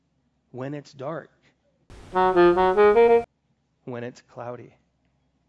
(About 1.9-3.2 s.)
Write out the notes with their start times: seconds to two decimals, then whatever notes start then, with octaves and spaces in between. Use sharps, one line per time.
2.14 F#3
2.35 F3
2.56 F#3
2.76 G#3
2.96 A#3
3.08 A#3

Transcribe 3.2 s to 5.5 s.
when it's cloudy.